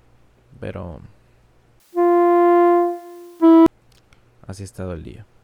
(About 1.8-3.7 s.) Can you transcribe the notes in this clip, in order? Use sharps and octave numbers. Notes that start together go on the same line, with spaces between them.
F4
E4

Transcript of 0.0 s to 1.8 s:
Pero